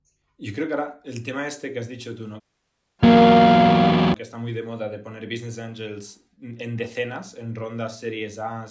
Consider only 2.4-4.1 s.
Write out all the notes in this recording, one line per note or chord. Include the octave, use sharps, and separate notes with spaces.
E2 F#3 A#3 F5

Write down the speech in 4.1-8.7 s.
Que está muy de moda de poner business angels en decenas, en rondas series A